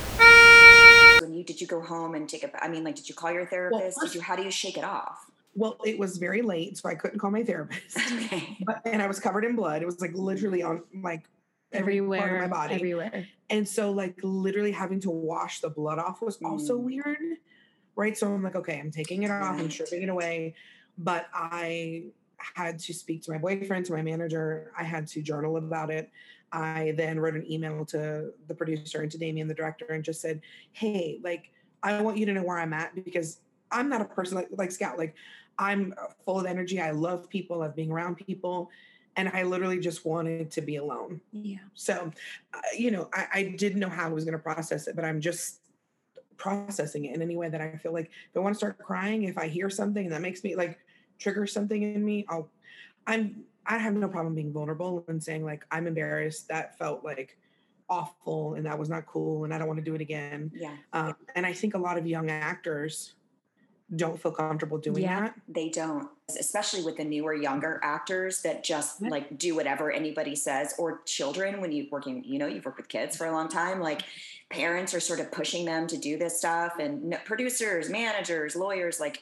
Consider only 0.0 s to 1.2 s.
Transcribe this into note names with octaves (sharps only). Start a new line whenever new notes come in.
A#4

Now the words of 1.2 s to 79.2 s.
When you did you go home and take a? I mean, like, did you call your therapist? Well, did you? How do you shake it off? Well, it was very late, so I couldn't call my therapist. Okay. But, and I was covered in blood. It was like literally on like everywhere part of my body. everywhere. And so like literally having to wash the blood off was also mm. weird right? So i'm like okay i'm taking it off i'm stripping it away. But i had to speak to my boyfriend to my manager. I had to journal about it. I then wrote an email to the producer and to damien the director and just said hey like i want you to know where i'm at because i'm not a person like, like scout. Like i'm full of energy. I love people. I love being around people and I literally just wanted to be alone. Yeah. So, uh, you know, I, I, didn't know how I was going to process it, but I'm just processing it in any way that I feel like if I want to start crying, if I hear something and that makes me like trigger something in me, I'll, I'm, I have no problem being vulnerable and saying like, I'm embarrassed. That felt like awful and that was not cool and I don't want to do it again. Yeah. Um, and I think a lot of young actors don't feel comfortable doing yeah, that. They don't, especially with the newer, younger actors that just like do whatever anybody says, or children when you working, you know, you've worked with kids for a long time. Like parents are sort of pushing them to do this stuff, and producers, managers, lawyers, like